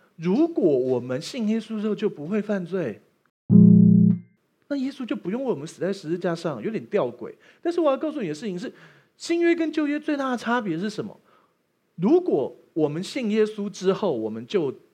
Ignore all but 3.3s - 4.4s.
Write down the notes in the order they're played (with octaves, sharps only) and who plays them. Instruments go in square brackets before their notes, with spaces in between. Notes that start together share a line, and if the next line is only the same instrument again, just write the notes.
[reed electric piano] A#2 F3 G#3